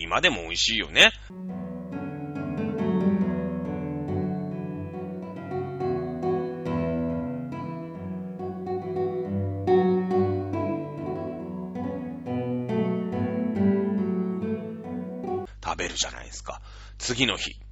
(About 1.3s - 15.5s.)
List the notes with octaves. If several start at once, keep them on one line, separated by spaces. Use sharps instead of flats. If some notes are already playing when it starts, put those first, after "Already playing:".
Already playing: F#3
E2 B3
D3 C#4
E2 C#4
A3
F#3 A3
G3
E2
D3
F#2 F#4
E3
F#2 F#4
E4
C#3
F#4
E2 F#4
E3 F#4
E2 E4
C#3
E3 E4
F#2
F#2 F#4
F#4
E3
F#4
G2
F#3 F#4
G2 F#4
D3 E4
E2 E4
F#4
E4
F#3
B3
E2 C#4
B2 B3
F#3 A3
A2 B3
A2 G3
F#3
E3 A3
F#2 B3
G4
F#4